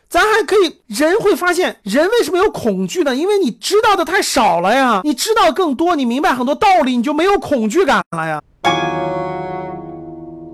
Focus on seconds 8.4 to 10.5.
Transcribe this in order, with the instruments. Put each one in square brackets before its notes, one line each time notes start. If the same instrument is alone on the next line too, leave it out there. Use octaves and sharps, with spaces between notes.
[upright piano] E2 D#3 [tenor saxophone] F#3 [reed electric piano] F4 F5 [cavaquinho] C#5 G#5 D6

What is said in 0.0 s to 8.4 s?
咱还可以，人会发现，人为什么有恐惧呢？因为你知道的太少了呀。你知道更多，你明白很多道理，你就没有恐惧感了呀。